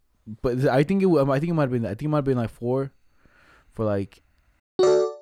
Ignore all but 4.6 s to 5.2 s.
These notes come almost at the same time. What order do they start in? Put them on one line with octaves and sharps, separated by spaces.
F#4 D5 A4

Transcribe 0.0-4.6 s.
But I think it I think it might have been I think it might have been like four, for like,